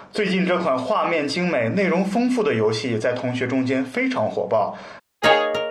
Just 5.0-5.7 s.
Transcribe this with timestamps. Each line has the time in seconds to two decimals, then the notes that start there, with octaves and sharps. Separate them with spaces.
5.23 A#3 D#4 G#4 A#4 C#5
5.54 A#4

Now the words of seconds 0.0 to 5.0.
最近这款画面精美、内容丰富的游戏在同学中间非常火爆。